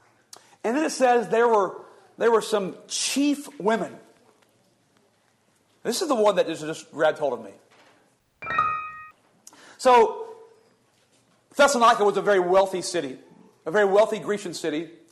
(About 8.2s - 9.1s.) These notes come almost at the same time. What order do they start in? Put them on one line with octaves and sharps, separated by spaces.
D7 E6 A#6 D#7 D#6